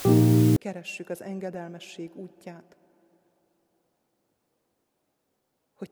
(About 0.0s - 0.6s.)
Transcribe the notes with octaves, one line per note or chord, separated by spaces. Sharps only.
A#2 F3 A#3 D#4 G4